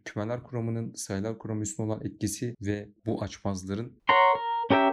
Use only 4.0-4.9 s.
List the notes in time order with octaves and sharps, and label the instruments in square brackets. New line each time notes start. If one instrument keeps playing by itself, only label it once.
[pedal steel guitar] A#4 C#5 F#5 A#5 C6
A#4
C#4 G4 A#4 E5 G5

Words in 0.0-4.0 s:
kümeler kuramının sayılar kuramı üstüne olan etkisi ve bu açmazların,